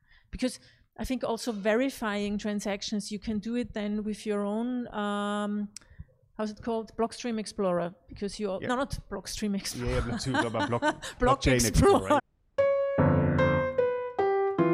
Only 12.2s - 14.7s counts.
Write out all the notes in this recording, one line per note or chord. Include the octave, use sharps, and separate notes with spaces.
C#5
G1 F2 D3
C5
B4
G4
E3 F4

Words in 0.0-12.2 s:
because I think also verifying transactions, you can do it then with your own, um, how's it called? Blockstream Explorer, because you're, yeah. no, not Blockstream Explorer. Yeah, block, block, blockchain Explorer.